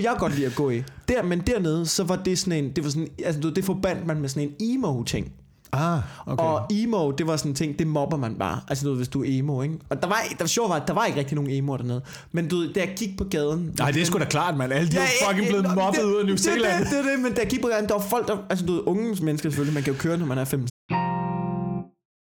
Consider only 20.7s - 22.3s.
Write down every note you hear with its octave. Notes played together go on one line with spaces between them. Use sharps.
C2 F3 G3 F4 C5 A#5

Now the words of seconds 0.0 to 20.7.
jeg godt lide at gå i. Der, men dernede, så var det sådan en, det var sådan, altså du det forbandt man med sådan en emo-ting. Ah, okay. Og emo, det var sådan en ting, det mobber man bare. Altså du ved, hvis du er emo, ikke? Og der var, der var sjovt var, der var ikke rigtig nogen emoer dernede. Men du ved, da jeg gik på gaden... Nej, det er sgu da klart, mand. Alle de er jo fucking blevet mobbet det- ud af New det- Zealand. Det, det, det, det, men da jeg gik på gaden, der var folk, der... Altså du ved, unge mennesker selvfølgelig, man kan jo køre, når man er